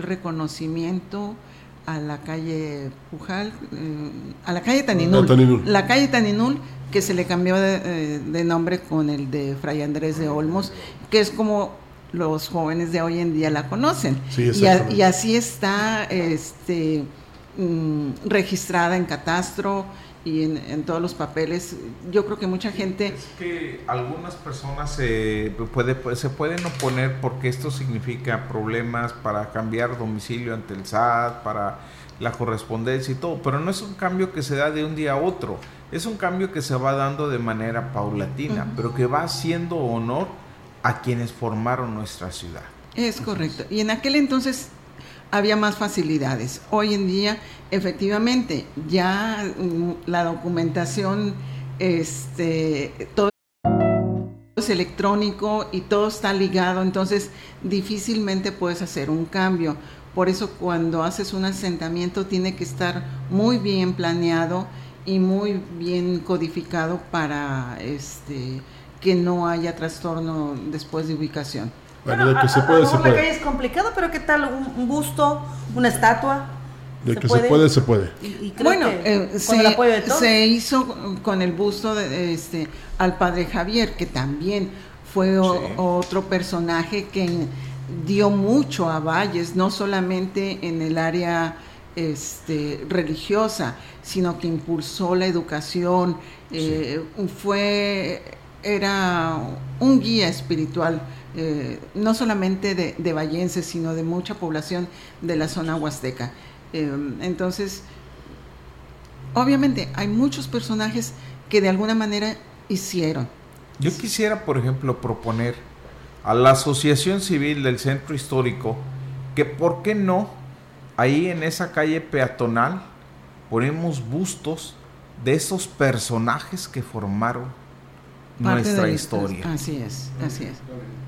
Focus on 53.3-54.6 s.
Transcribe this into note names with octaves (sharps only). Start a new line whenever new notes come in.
A1 A2 F#3 F5
E5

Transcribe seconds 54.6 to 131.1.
es electrónico y todo está ligado, entonces difícilmente puedes hacer un cambio. Por eso cuando haces un asentamiento tiene que estar muy bien planeado y muy bien codificado para este, que no haya trastorno después de ubicación. Bueno, de que se puede, se puede. es complicado, pero ¿qué tal un, busto, una estatua? De que se puede, se puede. bueno, eh, se, hizo con el busto de, este, al padre Javier, que también fue otro personaje que dio mucho a Valles, no solamente en el área este, religiosa, sino que impulsó la educación, eh, fue, era un guía espiritual eh, no solamente de, de vallenses, sino de mucha población de la zona huasteca. Eh, entonces, obviamente hay muchos personajes que de alguna manera hicieron. Yo quisiera, por ejemplo, proponer a la Asociación Civil del Centro Histórico que, ¿por qué no? Ahí en esa calle peatonal ponemos bustos de esos personajes que formaron nuestra historia. Así es, así es.